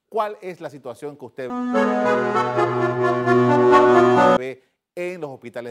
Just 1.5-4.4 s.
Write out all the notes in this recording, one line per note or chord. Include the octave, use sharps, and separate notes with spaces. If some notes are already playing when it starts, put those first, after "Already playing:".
Already playing: B3
G#3 A4 C#5
B2 G#4 B4
B2 F#4 A4
F4 G#4
B2
F4
B2
F4
B2 F4
D4
B2
D4 F#4
B3
F4
F#3 D4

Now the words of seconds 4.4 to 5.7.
ve en los hospitales